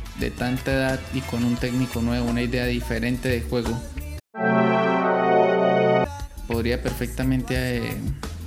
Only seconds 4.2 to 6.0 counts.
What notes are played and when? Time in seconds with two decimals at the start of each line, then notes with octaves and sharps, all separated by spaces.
4.34 C3 F#3 A3 E5 G5
4.96 D#5 F#5
5.57 D#5 F#5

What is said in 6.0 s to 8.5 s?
podría perfectamente eh,